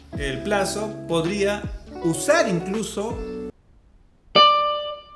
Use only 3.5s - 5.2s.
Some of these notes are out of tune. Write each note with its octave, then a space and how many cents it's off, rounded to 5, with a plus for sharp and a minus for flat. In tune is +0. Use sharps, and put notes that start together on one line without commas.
D5 +15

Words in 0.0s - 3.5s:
el plazo, podría usar incluso